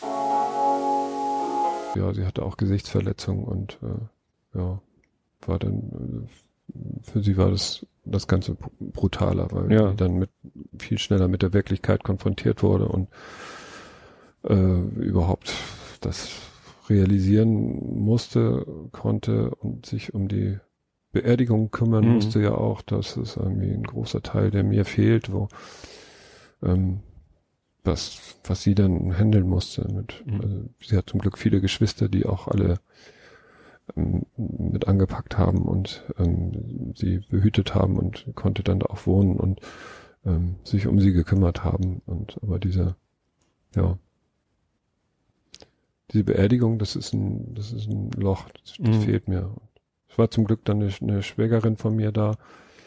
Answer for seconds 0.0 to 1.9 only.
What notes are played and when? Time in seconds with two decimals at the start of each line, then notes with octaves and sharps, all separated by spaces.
0.02 C#3 F#3 A3 F#4
0.30 F#3 A#3 C#4 D#5
0.63 C#4 F#4
1.39 F3 G#3 D4
1.64 G#3 C5 E5 F5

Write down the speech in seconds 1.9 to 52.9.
Ja, sie hatte auch Gesichtsverletzungen und äh, ja, war dann äh, für sie war das das Ganze brutaler, weil ja. sie dann mit viel schneller mit der Wirklichkeit konfrontiert wurde und äh, überhaupt das realisieren musste, konnte und sich um die Beerdigung kümmern mhm. musste ja auch. Das ist irgendwie ein großer Teil, der mir fehlt, wo ähm, was, was sie dann handeln musste. Mit, mhm. also, sie hat zum Glück viele Geschwister, die auch alle ähm, mit angepackt haben und ähm, sie behütet haben und konnte dann da auch wohnen und ähm, sich um sie gekümmert haben. Und aber diese, ja, diese Beerdigung, das ist ein, das ist ein Loch, das, das mhm. fehlt mir. Es war zum Glück dann eine, eine Schwägerin von mir da,